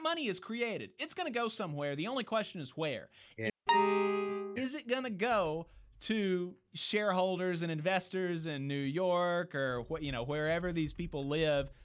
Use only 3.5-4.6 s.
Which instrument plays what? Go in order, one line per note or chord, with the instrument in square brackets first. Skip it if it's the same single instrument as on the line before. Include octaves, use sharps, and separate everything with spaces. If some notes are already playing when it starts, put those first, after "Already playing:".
[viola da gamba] G#3 G4 G#4 [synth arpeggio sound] A#5